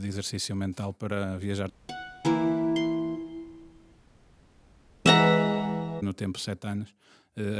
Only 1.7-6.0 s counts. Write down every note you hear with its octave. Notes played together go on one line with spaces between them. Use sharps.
F#5
E3 A#3 E4
C6
E3 G#3 E5 F#5 A#5